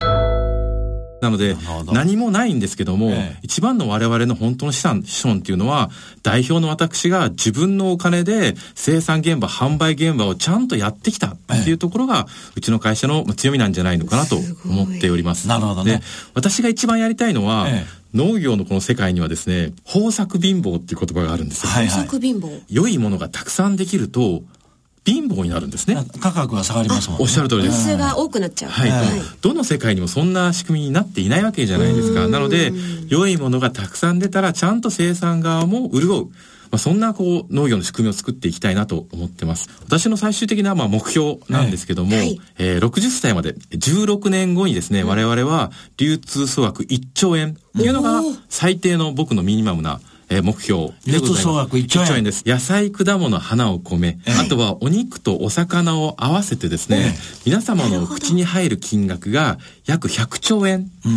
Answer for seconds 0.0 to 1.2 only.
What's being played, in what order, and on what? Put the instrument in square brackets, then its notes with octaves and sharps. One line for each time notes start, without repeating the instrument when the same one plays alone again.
[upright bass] G#1 [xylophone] B4 E5 E6